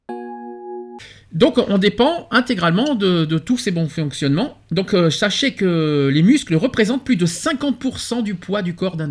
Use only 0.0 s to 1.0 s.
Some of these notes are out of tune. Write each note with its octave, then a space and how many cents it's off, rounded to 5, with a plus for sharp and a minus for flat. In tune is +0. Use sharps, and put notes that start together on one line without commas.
A#3 +45 F#4 -35 G#5 +0